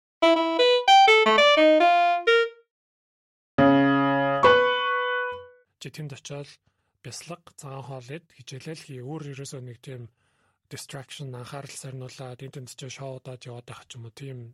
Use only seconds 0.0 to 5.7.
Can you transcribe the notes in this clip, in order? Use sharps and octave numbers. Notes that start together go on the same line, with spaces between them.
E4
E4
B4
G5
A4
A3
D5
D#4
F4
A#4
C#3
B4 C#6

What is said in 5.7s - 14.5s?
чи тэнд очиод бяслаг, цагаан хоол ид хичээлэл хий өөр ерөөсөө нэг тийм distraction анхаарал сарниулаад энтэнд ч шоудаад яваад байх ч юм уу тийм